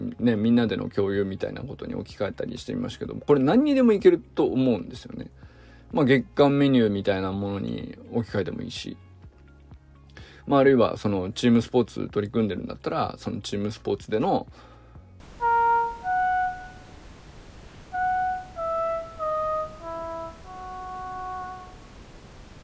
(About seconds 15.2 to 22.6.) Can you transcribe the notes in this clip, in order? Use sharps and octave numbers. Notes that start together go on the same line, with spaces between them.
A#4
F#5
F#5
E5
D#5
E4
F#4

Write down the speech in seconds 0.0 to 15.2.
ね、みんなでの共有みたいなことに置き換えたりしてみましたけど、これ何にでもいけると思うんですよね。まあ月間メニューみたいなものに置き換えてもいいし、まあ、あるいはそのチームスポーツ取り組んでるんだったら、そのチームスポーツでの